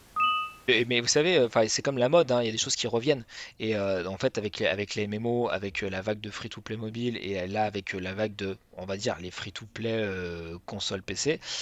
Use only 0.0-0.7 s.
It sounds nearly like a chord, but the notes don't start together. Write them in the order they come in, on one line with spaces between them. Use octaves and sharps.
D#6 E7 F#7